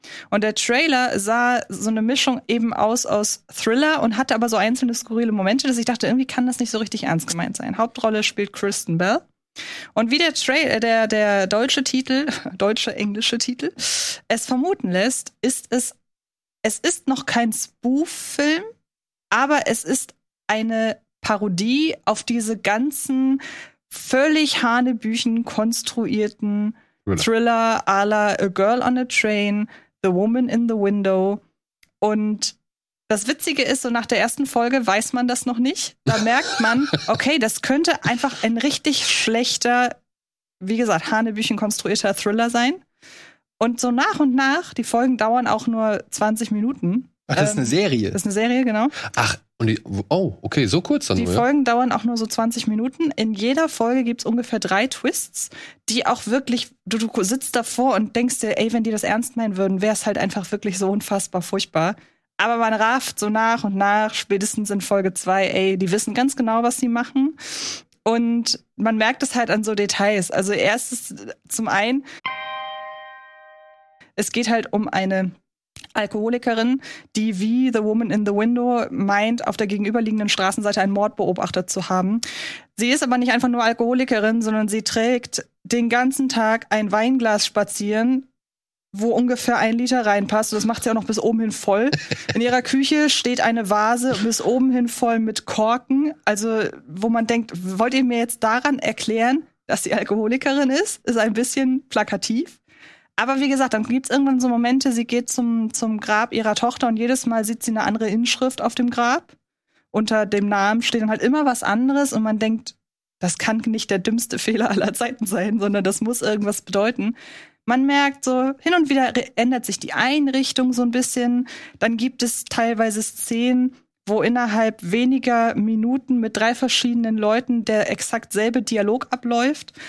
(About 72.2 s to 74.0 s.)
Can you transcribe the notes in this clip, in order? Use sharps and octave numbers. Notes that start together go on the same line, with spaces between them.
D#5 G5 C6